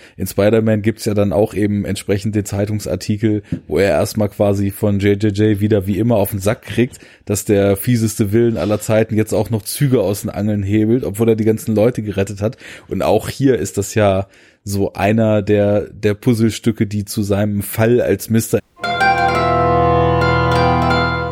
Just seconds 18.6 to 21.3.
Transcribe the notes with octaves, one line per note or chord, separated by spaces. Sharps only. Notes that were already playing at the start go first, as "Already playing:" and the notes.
E2 B2 B3 F4 F5
G5
F5
F5
E5
F5
F5
G5
E5
F5